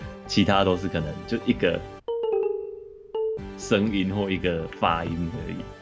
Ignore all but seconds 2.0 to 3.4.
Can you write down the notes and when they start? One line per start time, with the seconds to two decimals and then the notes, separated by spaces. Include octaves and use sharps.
2.08 A#4
2.23 A4
2.32 G4
2.43 G#4
3.15 A4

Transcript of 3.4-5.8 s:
声音或一个发音而已。